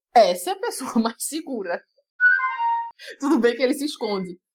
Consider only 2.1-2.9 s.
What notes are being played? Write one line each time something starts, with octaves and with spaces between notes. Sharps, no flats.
F#6
G6
C6
A#5